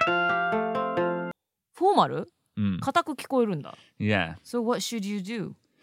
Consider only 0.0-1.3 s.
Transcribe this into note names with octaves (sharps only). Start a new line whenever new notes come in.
E5
F3 F5
G4
A3
C4
F3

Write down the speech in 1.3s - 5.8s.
フォーマル Mm. 硬く聞こえるんだ。Yeah. So what should you do?